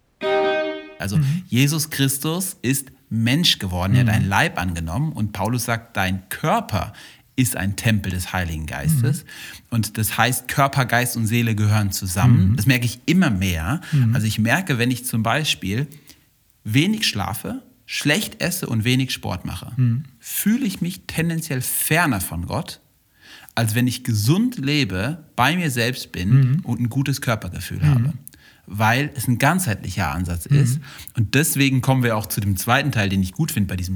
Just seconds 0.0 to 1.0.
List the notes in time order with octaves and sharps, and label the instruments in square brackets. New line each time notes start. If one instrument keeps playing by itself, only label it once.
[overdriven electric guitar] D#4 [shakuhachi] G4
[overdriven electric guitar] D#4